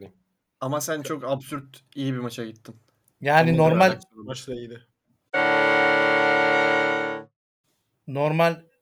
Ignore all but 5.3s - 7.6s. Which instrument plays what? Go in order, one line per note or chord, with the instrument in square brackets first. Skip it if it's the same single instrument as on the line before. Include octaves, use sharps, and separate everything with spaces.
[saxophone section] A2 D3 A#4 C#5 F#5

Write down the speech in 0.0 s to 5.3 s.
fikirdeyim. Ama sen çok absürt iyi bir maça gittin. Yani Bununla normal. Maç da iyiydi.